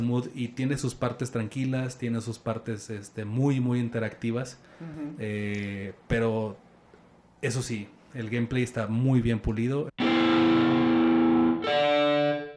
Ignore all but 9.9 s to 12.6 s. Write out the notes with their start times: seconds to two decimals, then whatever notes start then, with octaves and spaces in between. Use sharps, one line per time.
10.00 B3 D4 E4 F4 A4 C5
11.64 A4 D5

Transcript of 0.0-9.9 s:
mood y tiene sus partes tranquilas, tiene sus partes este, muy, muy interactivas, eh, pero eso sí, el gameplay está muy bien pulido,